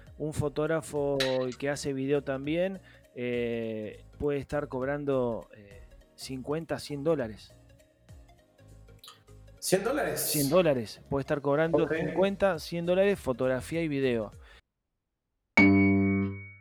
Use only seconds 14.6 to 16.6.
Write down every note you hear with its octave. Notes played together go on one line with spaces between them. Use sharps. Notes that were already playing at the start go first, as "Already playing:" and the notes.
G2 C#7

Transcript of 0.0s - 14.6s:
un fotógrafo que hace video también eh, puede estar cobrando 50, 100 dólares. 100 dólares. 100 dólares. Puede estar cobrando 50, 100 dólares fotografía y video.